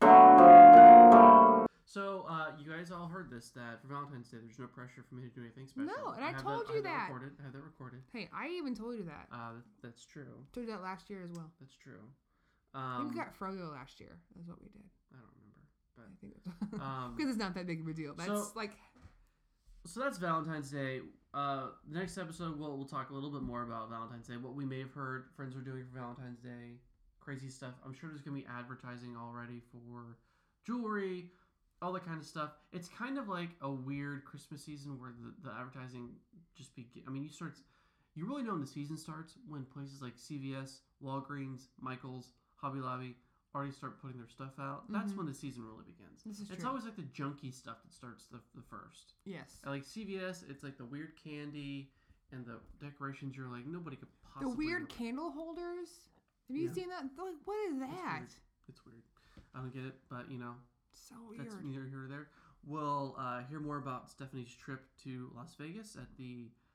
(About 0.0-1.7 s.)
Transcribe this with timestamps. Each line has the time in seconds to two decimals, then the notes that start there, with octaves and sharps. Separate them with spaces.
0.01 B2 D3 F#3 A3
0.38 F3
0.73 A#2 F#5
1.12 G3 A3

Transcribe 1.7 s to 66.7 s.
So uh, you guys all heard this that for Valentine's Day, there's no pressure for me to do anything special. No, and I have told that, you I that. recorded. I have that recorded. Hey, I even told you that. Uh, that's true. told you that last year as well. That's true. I think Um, we got froyo last year. That's what we did. I don't remember. I But think that's um, because it's not that big of a deal. That's So- like so that's Valentine's Day. Uh, the next episode, we'll, we'll talk a little bit more about Valentine's Day, what we may have heard friends are doing for Valentine's Day, crazy stuff. I'm sure there's gonna be advertising already for jewelry, all that kind of stuff. It's kind of like a weird Christmas season where the, the advertising just begin. I mean, you start, you really know when the season starts when places like CVS, Walgreens, Michaels, Hobby Lobby already start putting their stuff out. That's Mhm. when the season really begins. this is It's true. always like the junky stuff that starts the, the first. yes. At, like CVS, it's like the weird candy and the decorations. You're like nobody could possibly. The weird look- candle holders. Have you Yeah. seen that? They're Like, what is that? weird. It's weird. I don't get it, but you know So weird. that's neither here or there. We'll uh, hear more about Stephanie's trip to Las Vegas at the.